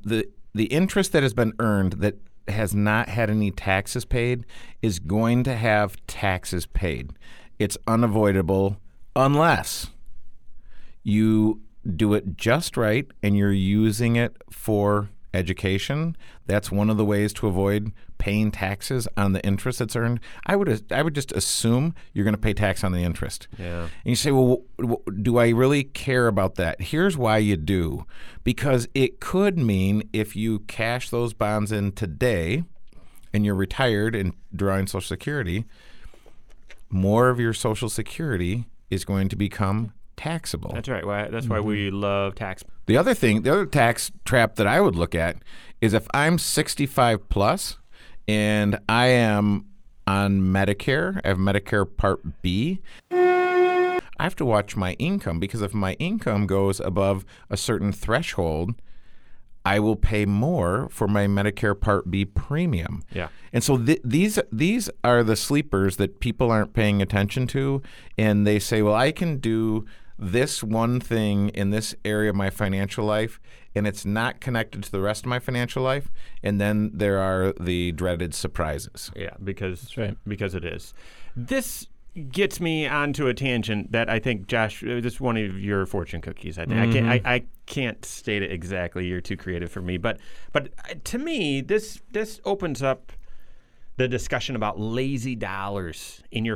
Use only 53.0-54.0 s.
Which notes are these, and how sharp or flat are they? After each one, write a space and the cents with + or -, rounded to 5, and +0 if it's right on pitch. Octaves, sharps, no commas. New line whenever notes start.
F#4 -40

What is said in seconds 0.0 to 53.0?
the the interest that has been earned that has not had any taxes paid is going to have taxes paid. It's unavoidable unless you do it just right and you're using it for education that's one of the ways to avoid paying taxes on the interest that's earned. I would i would just assume you're going to pay tax on the interest. Yeah. and you say well w- w- do i really care about that? Here's why you do. Because it could mean if you cash those bonds in today and you're retired and drawing social security more of your social security is going to become taxable That's right. Why, that's why we mm-hmm. love tax. the other thing, the other tax trap that I would look at is if I'm 65 plus and I am on Medicare, I have Medicare Part B,